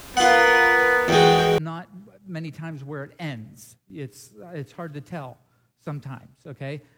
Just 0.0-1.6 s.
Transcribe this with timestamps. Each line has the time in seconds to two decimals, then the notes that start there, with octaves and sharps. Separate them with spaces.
0.17 B3 F4 A#4 B4 F#5
1.08 E2 G#3 F#4 G5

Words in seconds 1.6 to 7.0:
not many times where it ends. It's, it's hard to tell sometimes, okay?